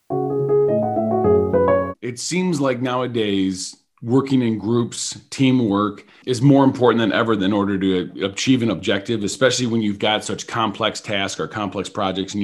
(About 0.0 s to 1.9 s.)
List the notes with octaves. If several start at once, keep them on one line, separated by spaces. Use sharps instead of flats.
C#3 F#4
G#4
C#3
G#4
A2 D#5
F#5
A2 E5
F#4
F#2 G#4
F#2 B4
C#5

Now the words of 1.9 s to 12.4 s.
It seems like nowadays, working in groups, teamwork is more important than ever in order to achieve an objective, especially when you've got such complex tasks or complex projects and